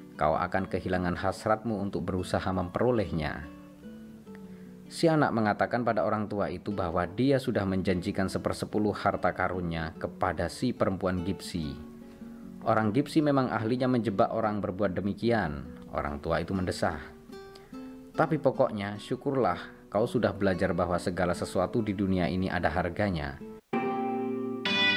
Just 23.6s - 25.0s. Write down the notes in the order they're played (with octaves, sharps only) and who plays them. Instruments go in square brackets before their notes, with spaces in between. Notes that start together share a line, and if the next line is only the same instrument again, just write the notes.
[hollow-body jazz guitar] A#2 C4 G4
[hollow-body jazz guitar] G2 [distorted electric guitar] B4